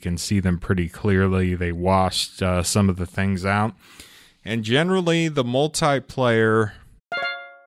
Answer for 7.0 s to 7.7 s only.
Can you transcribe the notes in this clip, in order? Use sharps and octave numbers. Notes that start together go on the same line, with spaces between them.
F5
C#5
F5